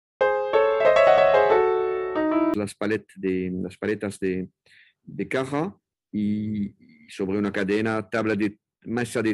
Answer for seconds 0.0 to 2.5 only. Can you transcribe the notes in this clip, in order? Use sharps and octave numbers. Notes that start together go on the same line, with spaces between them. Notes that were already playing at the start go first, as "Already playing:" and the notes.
G#4 C5
A4 C#5
E5
C5 D#5
C#5 E5
D#5 F#5
C#5 E5
G#4 C5
F#4 A4
D#4
E4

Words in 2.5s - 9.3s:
las, paletas de, las paletas de, de caja y, sobre una cadena, tabla de mesa de